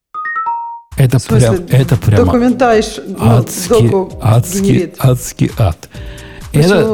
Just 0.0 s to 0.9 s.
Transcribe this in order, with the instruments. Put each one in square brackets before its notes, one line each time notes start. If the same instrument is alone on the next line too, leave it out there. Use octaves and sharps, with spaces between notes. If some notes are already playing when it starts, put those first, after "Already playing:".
[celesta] D#6
A#6
E6
A#5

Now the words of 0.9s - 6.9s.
Это, прям, это прямо... Документайш, ну, адский, доку адский, генерит. адский ад. Почему?